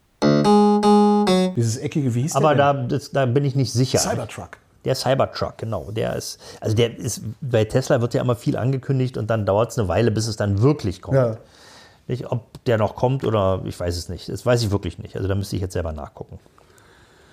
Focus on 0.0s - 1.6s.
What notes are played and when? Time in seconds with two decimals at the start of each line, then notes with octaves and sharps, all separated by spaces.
0.22 D2
0.45 G#3
0.83 G#3
1.27 F#3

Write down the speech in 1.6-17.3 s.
Dieses eckige, wie hieß Aber da, das, da bin ich nicht sicher. Cybertruck. Der Cybertruck, genau. Der ist, also der ist, bei Tesla wird ja immer viel angekündigt und dann dauert es eine Weile, bis es dann wirklich kommt. Ja. Nicht, ob der noch kommt oder ich weiß es nicht. Das weiß ich wirklich nicht. Also da müsste ich jetzt selber nachgucken.